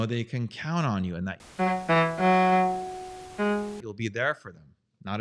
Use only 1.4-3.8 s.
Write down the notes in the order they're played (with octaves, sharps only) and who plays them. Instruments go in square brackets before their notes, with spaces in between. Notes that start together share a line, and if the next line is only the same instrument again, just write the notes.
[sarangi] F#3
E3
F#3
G#3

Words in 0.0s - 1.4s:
they can count on you and that